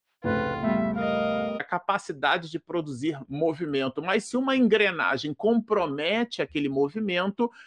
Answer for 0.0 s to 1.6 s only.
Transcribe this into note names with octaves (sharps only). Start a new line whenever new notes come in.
F1 C#2 A2 F4 B4
G3 A3 B3 E5
A#4 D#5 F5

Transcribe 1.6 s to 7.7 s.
a capacidade de produzir movimento. Mas se uma engrenagem compromete aquele movimento,